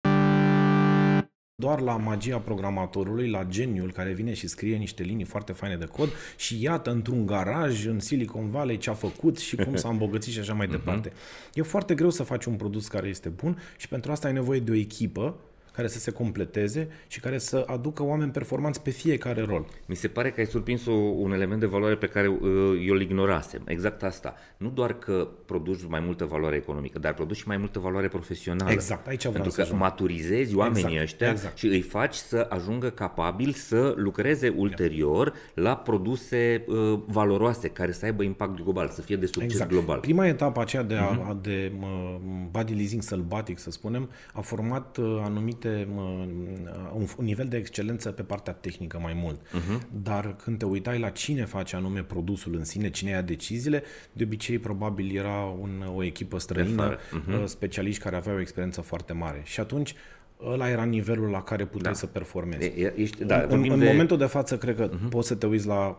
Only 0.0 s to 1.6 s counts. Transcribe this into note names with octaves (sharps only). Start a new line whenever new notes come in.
D3 G3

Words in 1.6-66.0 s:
doar la magia programatorului, la geniul care vine și scrie niște linii foarte faine de cod și iată într-un garaj în Silicon Valley ce a făcut și cum s-a îmbogățit și așa mai uh-huh. departe. E foarte greu să faci un produs care este bun și pentru asta ai nevoie de o echipă care să se completeze și care să aducă oameni performanți pe fiecare rol. Mi se pare că ai surprins un element de valoare pe care uh, eu îl ignorasem. Exact asta. Nu doar că produci mai multă valoare economică, dar produci și mai multă valoare profesională. Exact, aici vreau Pentru să că ajung. maturizezi oamenii exact, ăștia exact. și îi faci să ajungă capabili să lucreze ulterior la produse uh, valoroase care să aibă impact global, să fie de succes exact. global. Prima etapă aceea de, a, uh-huh. de uh, body leasing sălbatic, să spunem, a format uh, anumite anumite, un, un nivel de excelență pe partea tehnică mai mult. Uh-huh. Dar când te uitai la cine face anume produsul în sine, cine ia deciziile, de obicei probabil era un, o echipă străină, uh-huh. specialiști care aveau o experiență foarte mare. Și atunci ăla era nivelul la care puteai da. să performezi. E, ești, da, în în de... momentul de față, cred că uh-huh. poți să te uiți la